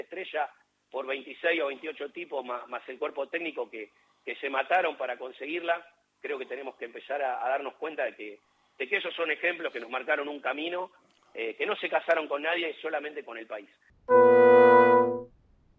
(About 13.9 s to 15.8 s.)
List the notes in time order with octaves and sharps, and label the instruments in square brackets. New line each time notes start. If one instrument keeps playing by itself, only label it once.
[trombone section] A#2 B3 B4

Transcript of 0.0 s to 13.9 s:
estrella por 26 o 28 tipos, más, más el cuerpo técnico que, que se mataron para conseguirla, creo que tenemos que empezar a, darnos cuenta de que, de que esos son ejemplos que nos marcaron un camino eh, que no se casaron con nadie, solamente con el país.